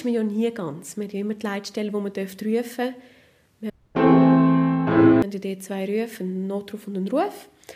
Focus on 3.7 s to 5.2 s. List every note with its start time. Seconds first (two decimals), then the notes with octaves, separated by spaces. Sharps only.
3.95 E3 A3 C4 G#4 C5
4.87 A2 G#3 C4 E4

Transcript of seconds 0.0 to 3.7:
man ja nie ganz. Man hat ja immer die Leitstelle, wo man rufen darf. Wir